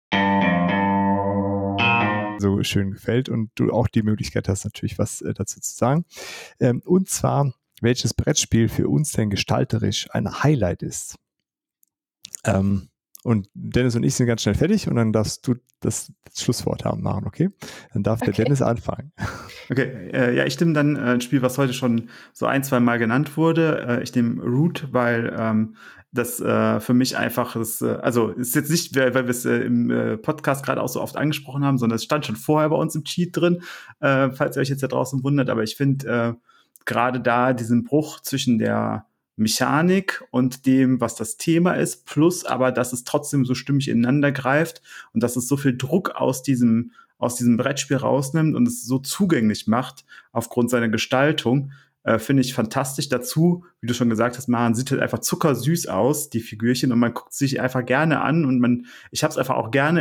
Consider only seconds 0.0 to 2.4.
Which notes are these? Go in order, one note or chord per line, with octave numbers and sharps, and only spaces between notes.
G2
F2
G2
A#2
G#2